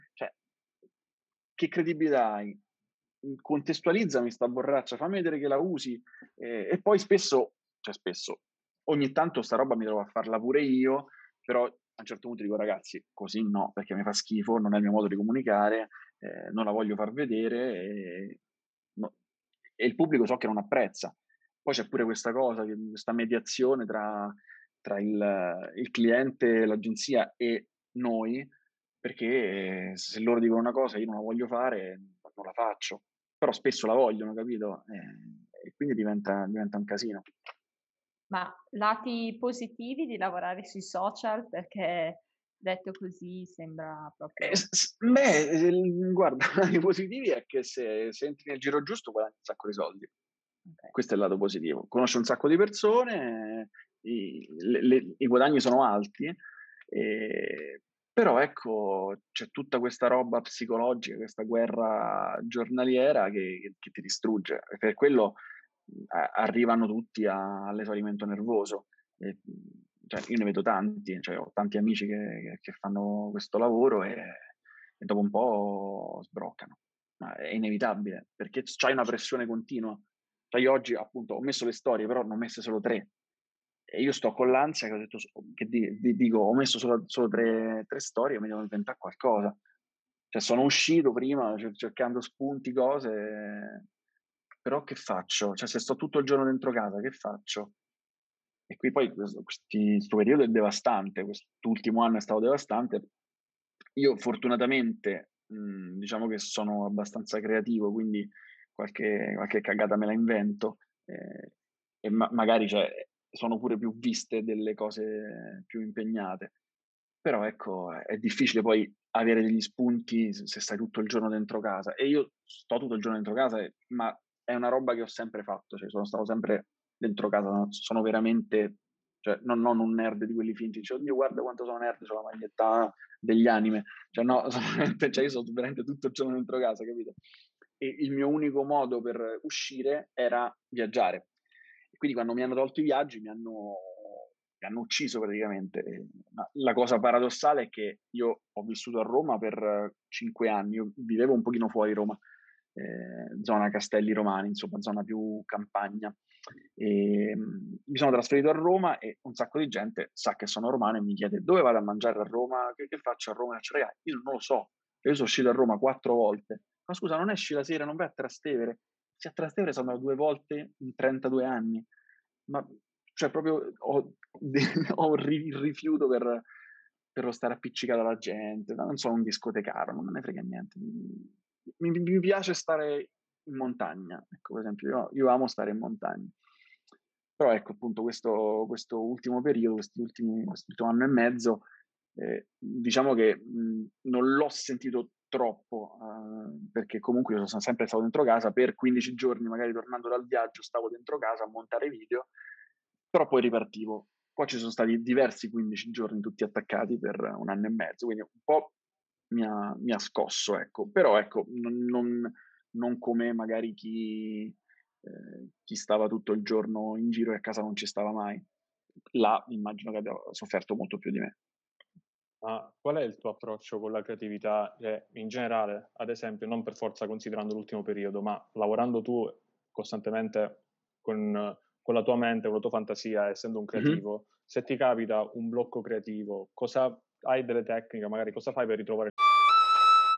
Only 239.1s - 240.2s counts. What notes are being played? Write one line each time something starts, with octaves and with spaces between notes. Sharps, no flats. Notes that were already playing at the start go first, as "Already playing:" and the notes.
D6
E6
E6